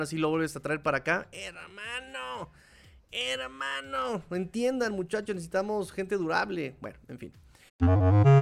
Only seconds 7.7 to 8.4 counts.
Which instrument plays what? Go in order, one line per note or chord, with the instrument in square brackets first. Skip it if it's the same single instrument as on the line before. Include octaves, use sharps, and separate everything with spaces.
[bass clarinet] F2
F#2
G#2
F#2
G#2
C#3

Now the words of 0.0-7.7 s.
así lo vuelves a traer para acá. Hermano, Hermano, entiendan muchachos, necesitamos gente durable. Bueno, en fin.